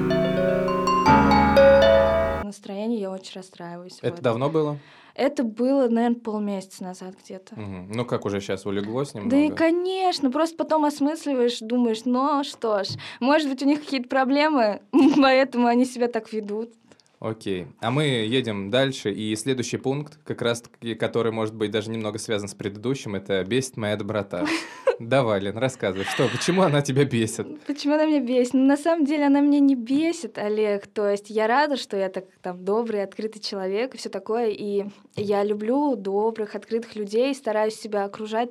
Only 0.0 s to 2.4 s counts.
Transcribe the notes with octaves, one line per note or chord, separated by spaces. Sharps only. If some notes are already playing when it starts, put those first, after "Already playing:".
Already playing: C3 D#3 F#3
E5
C5
C#5
D#5
C6
C6
D#2 C#3 G#3 A5
G#5
C#5
E5